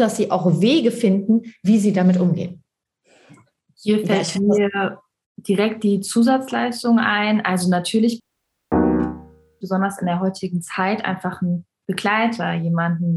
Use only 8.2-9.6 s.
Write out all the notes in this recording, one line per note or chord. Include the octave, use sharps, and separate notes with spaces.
D#2 D#3 F#3 B3